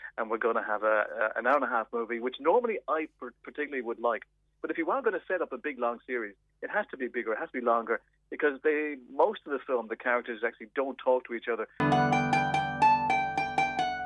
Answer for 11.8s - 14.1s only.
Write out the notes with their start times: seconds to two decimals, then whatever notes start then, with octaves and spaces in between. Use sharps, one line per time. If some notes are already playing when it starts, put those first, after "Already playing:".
Already playing: E2 D3 G3 B3
11.92 F#5
12.12 G5
12.33 G5
12.54 G5
12.82 A5
13.10 G5
13.37 G5
13.58 G5
13.79 F#5